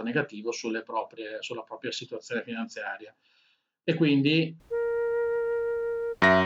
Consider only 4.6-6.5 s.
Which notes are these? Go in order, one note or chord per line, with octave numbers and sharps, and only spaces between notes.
A#4
F#2 E5 A#6